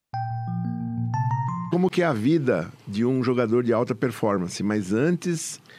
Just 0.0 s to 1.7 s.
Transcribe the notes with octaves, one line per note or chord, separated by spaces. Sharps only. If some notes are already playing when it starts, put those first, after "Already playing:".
A#2 G5
A#2
F3
A#3
A#2
A#2
C3 A5
C3 A#5
F3 C6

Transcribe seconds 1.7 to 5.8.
como que é a vida de um jogador de alta performance, mas antes